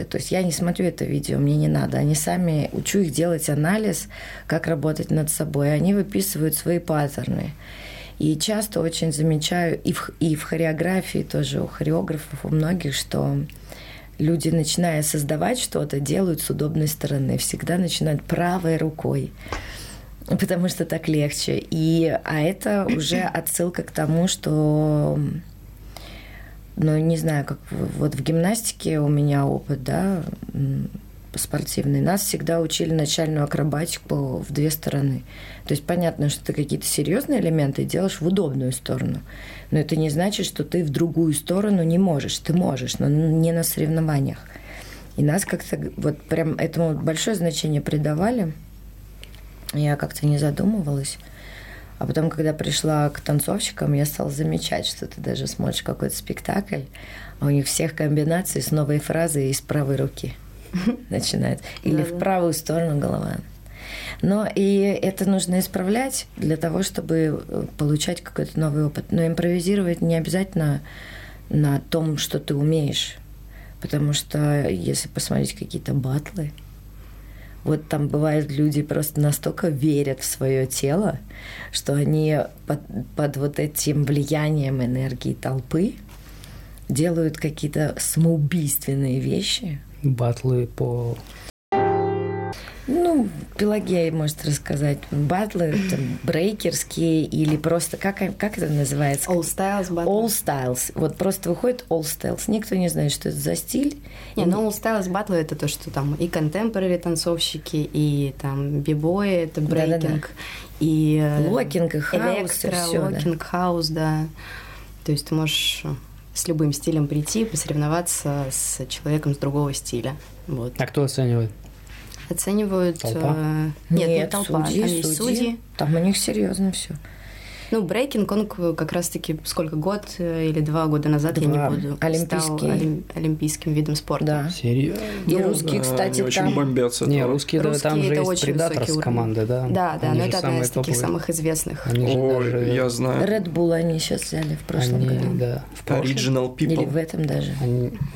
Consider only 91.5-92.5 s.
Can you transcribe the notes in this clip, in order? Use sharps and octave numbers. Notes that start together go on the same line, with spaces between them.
G#2 F3 G#3 G4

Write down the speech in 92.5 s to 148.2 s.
ну, Пелагея может рассказать. Батлы там, брейкерские или просто, как, как это называется? All Styles батлы. All Styles. Вот просто выходит All Styles. Никто не знает, что это за стиль. Не, ну All Styles батлы это то, что там и контемпорари танцовщики, и там бибои, это брейкинг, и э, Локинг и хаус, и всё, да. локинг, хаус, да. То есть ты можешь с любым стилем прийти, посоревноваться с человеком с другого стиля. Вот. А кто оценивает? Оценивают... Толпа? э, нет, не толпа, судьи, там есть судьи. судьи. Там у них серьезно все. Ну, брейкинг, он как раз-таки сколько, год э, или два года назад, я Два. не буду, Олимпийский. стал олим- олимпийским видом спорта. Да. Серьезно? И русские, Да, кстати, очень там... бомбят с этого. Не, русские, да, там Русские же это есть очень уровень. команды, да. Да, да, Они но это одна из таких топовые. самых известных. Они Ой, даже... я знаю. Red Bull они сейчас взяли в прошлом они, году. да, в прошлом. Original Или People. в этом даже. Они...